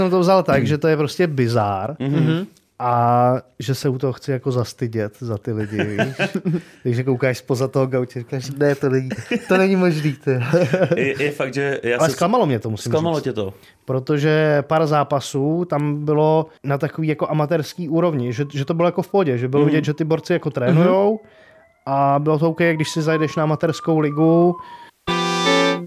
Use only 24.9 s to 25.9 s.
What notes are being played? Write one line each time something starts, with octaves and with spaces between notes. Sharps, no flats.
F3 B3 G4
C#4 A4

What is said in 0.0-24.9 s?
jsem to vzal tak, že to je prostě bizár Mm-hmm. A že se u toho chci jako zastydět za ty lidi? Takže koukáš spoza toho gauče, říkáš, ne, to není, to není možný, ty. je, je fakt, že já Ale se... zklamalo mě to, musím Zklamalo říct. tě to. Protože pár zápasů tam bylo na takový jako amatérský úrovni, že, že to bylo jako v pohodě, že bylo Mhm. vidět, že ty borci jako trénujou a bylo to OK, když si zajdeš na amatérskou ligu